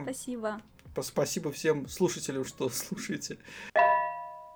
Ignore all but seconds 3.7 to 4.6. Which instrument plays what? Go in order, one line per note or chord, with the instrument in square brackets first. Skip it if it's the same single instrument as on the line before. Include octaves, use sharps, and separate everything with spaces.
[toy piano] D#5 F5 B5